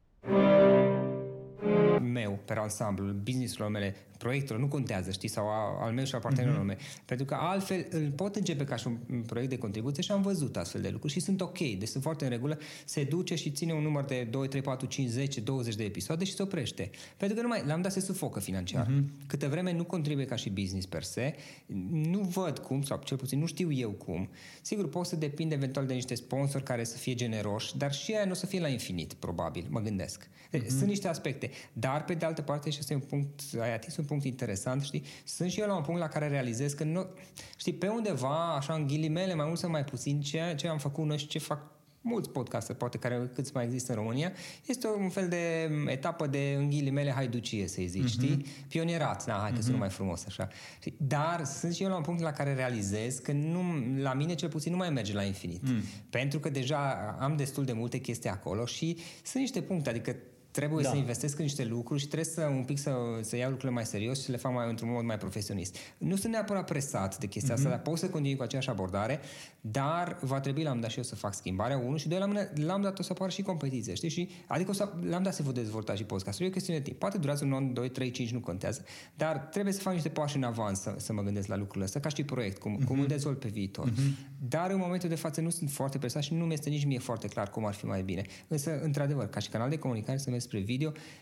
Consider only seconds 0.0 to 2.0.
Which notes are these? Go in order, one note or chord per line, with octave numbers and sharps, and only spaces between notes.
C3 D#3 G3
D3 F3 G#3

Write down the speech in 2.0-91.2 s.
meu, pe ansamblu, businessul mele, proiectelor, nu contează, știi, sau al meu și al partenerilor mm-hmm. mei. Pentru că altfel îl pot începe ca și un proiect de contribuție și am văzut astfel de lucruri și sunt ok, deci sunt foarte în regulă, se duce și ține un număr de 2, 3, 4, 5, 10, 20 de episoade și se oprește. Pentru că numai, l-am dat se sufocă financiar. Mm-hmm. Câte vreme nu contribuie ca și business per se, nu văd cum, sau cel puțin nu știu eu cum. Sigur, pot să depind eventual de niște sponsori care să fie generoși, dar și aia nu o să fie la infinit, probabil, mă gândesc. Deci, mm-hmm. Sunt niște aspecte. Dar, pe de altă parte, și asta e un punct, ai atins un punct interesant, știi? Sunt și eu la un punct la care realizez că, nu, știi, pe undeva, așa, în ghilimele, mai mult sau mai puțin, ce, ce am făcut noi și ce fac mulți podcasteri, poate care câți mai există în România, este un fel de etapă de, în ghilimele, haiducie, să-i zici, uh-huh. știi? Pionierat, da, hai că uh-huh. sună mai frumos așa. Dar sunt și eu la un punct la care realizez că nu, la mine cel puțin nu mai merge la infinit. Mm. Pentru că deja am destul de multe chestii acolo și sunt niște puncte, adică trebuie Da. să investesc în niște lucruri și trebuie să un pic să, să iau lucrurile mai serios și să le fac mai într-un mod mai profesionist. Nu sunt neapărat presat de chestia Mhm. asta, dar pot să continui cu aceeași abordare, dar va trebui la un dat și eu să fac schimbarea, unul și doi, la, mână, la un dat o să apară și competiție, știi? Și, adică o să, la un dat se vor dezvolta și podcastul. E o chestiune de timp. Poate durează un an, 2, 3, 5, nu contează, dar trebuie să fac niște pași în avans să, să mă gândesc la lucrurile astea, ca și proiect, cum, cum îl dezvolt pe viitor. Dar în momentul de față nu sunt foarte presat și nu mi este nici mie foarte clar cum ar fi mai bine. Însă, într-adevăr, ca și canal de comunicare să merg spre video,